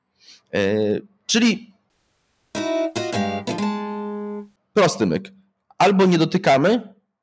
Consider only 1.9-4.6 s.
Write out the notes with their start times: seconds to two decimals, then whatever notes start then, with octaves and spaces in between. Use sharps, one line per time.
2.55 D#4 E4 F#4
2.96 F4 F#4 D#5
3.12 G2 G#3 G4 F5
3.47 D3 F3 B3
3.58 G#3 A5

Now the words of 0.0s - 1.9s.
Yy, czyli